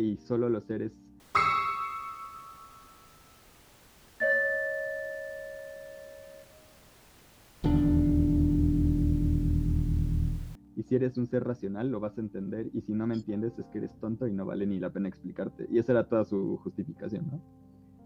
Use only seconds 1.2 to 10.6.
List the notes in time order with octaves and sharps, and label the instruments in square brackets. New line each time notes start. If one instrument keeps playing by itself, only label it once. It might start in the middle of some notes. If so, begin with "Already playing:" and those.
[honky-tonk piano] C#6 D#6 E6 C7 C#7
[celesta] C#5 D#5 A6
[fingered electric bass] D#1 E2 D3 D4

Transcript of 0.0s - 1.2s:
y solo los seres